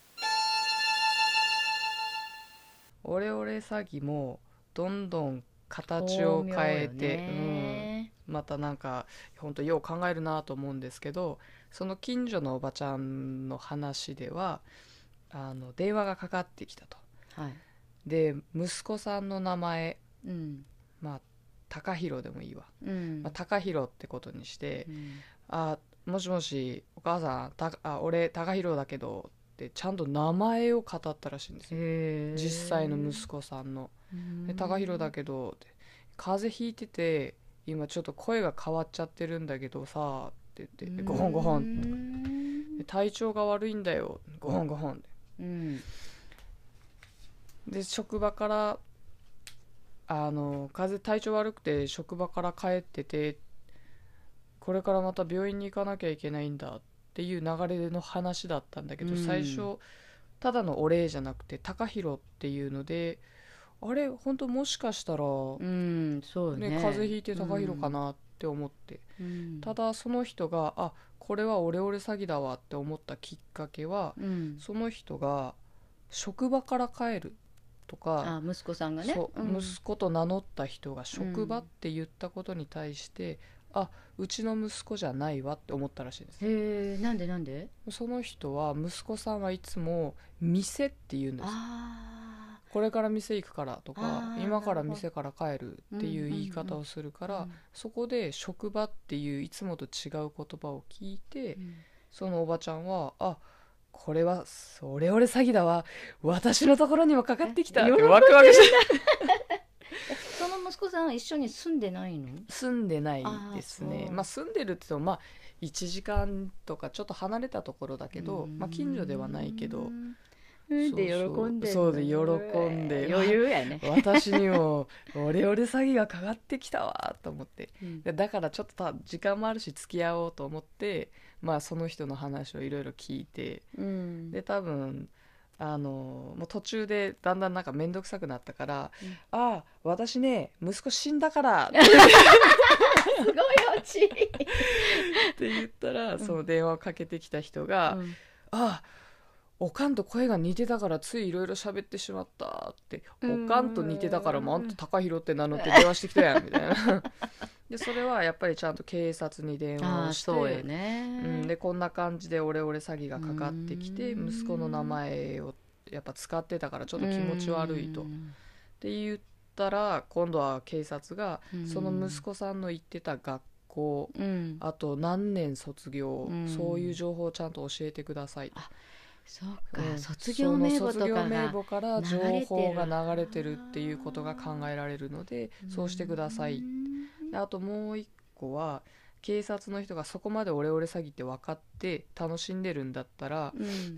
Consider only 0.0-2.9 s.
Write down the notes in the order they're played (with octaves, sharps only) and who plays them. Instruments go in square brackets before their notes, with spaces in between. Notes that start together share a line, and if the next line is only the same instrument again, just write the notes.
[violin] A5 F6